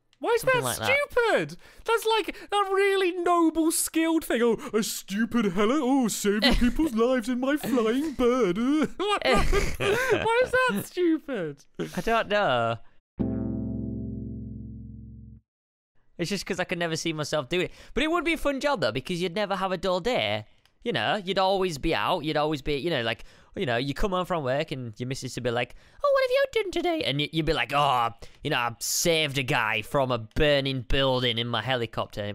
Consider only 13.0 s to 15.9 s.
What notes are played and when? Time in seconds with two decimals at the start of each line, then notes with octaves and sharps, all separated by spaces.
13.19 C2 A2 C3